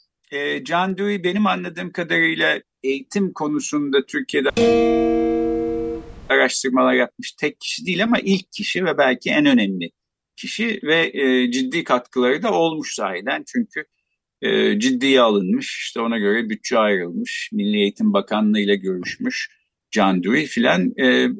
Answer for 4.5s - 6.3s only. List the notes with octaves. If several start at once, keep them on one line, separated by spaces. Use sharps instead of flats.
A#3 E4